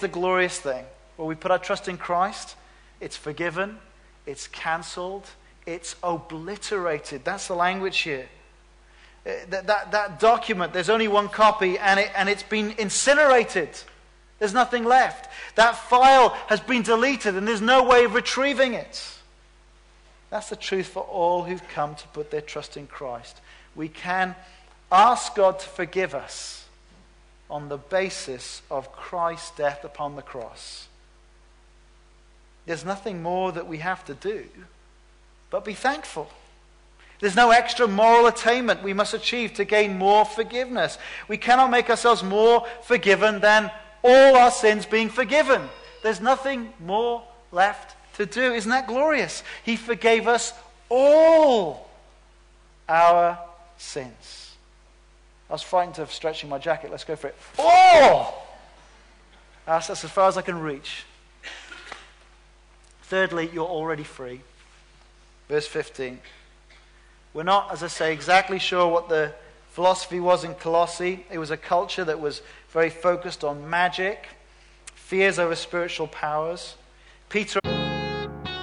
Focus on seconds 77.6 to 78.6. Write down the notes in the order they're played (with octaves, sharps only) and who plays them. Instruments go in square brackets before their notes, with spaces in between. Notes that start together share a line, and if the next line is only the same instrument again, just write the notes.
[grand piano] D2 D3 F3 G#3 [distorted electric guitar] G#4
[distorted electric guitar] F#4